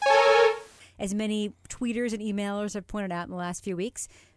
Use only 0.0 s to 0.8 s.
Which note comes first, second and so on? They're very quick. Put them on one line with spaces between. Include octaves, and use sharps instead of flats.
G#5 C#5 A4 A#4